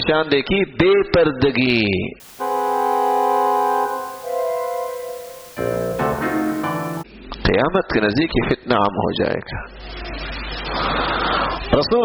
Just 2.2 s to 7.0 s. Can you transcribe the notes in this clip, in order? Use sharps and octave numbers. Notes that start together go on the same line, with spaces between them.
C4 G#4 B4 C5 F#5 G5
B4 C5 E5 F5
A#1 C4 D5
D2 C3 A3 F#4 A4 G#5
A3 C4 D#4 F4 F#4
D3 E3 D5 G5